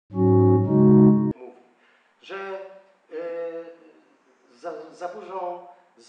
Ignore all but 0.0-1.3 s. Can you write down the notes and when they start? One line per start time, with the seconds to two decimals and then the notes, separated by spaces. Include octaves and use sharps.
0.12 G#2 F#3 C#4 F#4
0.65 C#3 G#3 D#4 F#4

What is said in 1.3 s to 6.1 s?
mówi, że y, za, zaburzą,